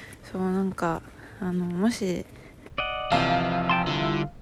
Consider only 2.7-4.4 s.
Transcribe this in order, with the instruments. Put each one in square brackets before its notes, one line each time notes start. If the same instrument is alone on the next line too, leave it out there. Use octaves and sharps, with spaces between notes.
[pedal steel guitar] D5 D#5 F#5
[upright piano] A#1 E2 C3 [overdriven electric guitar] F3 [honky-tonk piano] F5
[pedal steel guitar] G5 A5 C6
[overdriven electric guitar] D3 [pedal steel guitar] G3 E4 F4